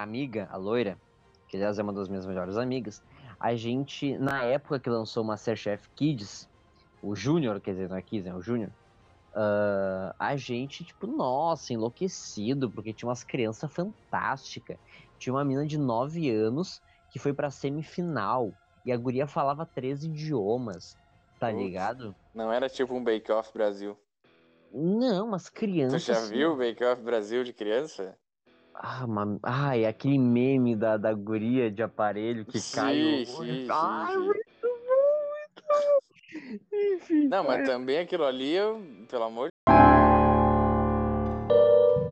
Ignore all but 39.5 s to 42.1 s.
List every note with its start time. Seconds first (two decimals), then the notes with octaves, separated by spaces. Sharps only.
39.67 D1 A2 D4 E5 G5 G#5 C6
41.50 A#4 B4 D5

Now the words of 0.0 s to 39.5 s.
amiga, a loira, que aliás é uma das minhas melhores amigas, a gente, na época que lançou o Masterchef Kids, o Júnior, quer dizer, não é Kids, é o Júnior, Uh, a gente, tipo, nossa, enlouquecido, porque tinha umas crianças fantásticas. Tinha uma menina de 9 anos que foi pra semifinal. E a guria falava três idiomas, tá Putz. ligado? Não era tipo um Bake Off Brasil. Não, mas Tu crianças. já assim, viu o Bake Off Brasil de criança? Ah, uma... Ai, aquele meme da, da guria de aparelho que cai Sim, olho. sim, sim, Ai, sim. muito bom, muito bom. Enfim. Não, cara. mas também aquilo ali, eu- pelo amor